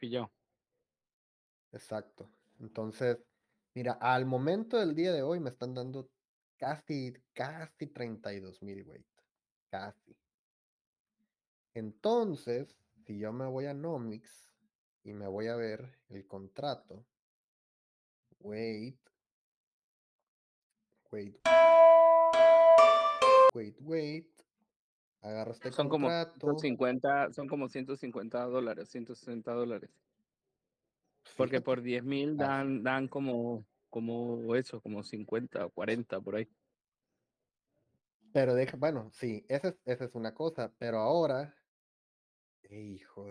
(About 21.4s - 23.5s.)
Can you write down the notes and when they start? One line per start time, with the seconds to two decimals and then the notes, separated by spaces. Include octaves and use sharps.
21.46 E4
22.33 E4
22.78 D5
23.22 C5